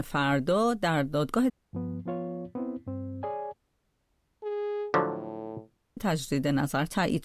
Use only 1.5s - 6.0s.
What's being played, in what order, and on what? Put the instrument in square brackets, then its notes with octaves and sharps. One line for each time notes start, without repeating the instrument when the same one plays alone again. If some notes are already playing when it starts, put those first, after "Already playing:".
[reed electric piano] G2 F3 B3
F3 B3 F4 C#5
B3 C4 E4
G2 C4
G#4 C#5 D5 G#5
[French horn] G#4
[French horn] A2 [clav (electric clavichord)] D3 F3 F#3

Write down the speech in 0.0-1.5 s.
فردا در دادگاه